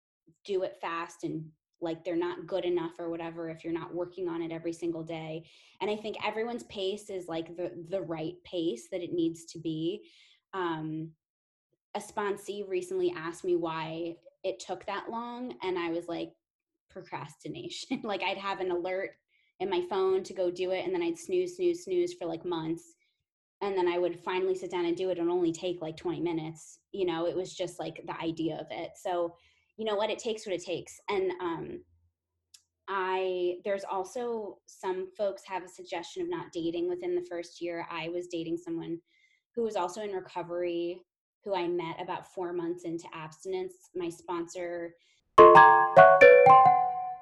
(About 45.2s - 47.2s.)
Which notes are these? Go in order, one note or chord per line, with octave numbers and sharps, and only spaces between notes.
F4 A4 D#5 C6 C#6
G5 A#5 C6 D6 G#6
C#5 E5 F#5 C#6 F#6
B4 C#5 A6 D7
G5 C6
F#5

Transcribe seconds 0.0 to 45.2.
do it fast and like they're not good enough or whatever if you're not working on it every single day. And I think everyone's pace is like the the right pace that it needs to be. Um, a sponsee recently asked me why it took that long, and I was like, procrastination. like I'd have an alert in my phone to go do it, and then I'd snooze, snooze, snooze for like months and then I would finally sit down and do it and only take like 20 minutes. You know, it was just like the idea of it. So, you know what, it takes what it takes. And um, I, there's also some folks have a suggestion of not dating within the first year. I was dating someone who was also in recovery, who I met about four months into abstinence. My sponsor,